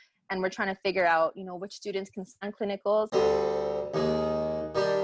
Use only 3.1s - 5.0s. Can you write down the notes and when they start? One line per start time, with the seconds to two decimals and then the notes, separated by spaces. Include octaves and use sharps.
3.12 D2 D3 G3 C4
3.94 D#2 D#3 G#3
4.75 D#3 G3 D4 G4